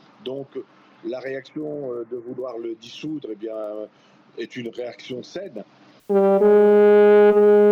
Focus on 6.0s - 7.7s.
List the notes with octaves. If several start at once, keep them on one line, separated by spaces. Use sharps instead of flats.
G3
G#3
G#3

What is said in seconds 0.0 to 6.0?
Donc la réaction de vouloir le dissoudre, eh bien, est une réaction saine,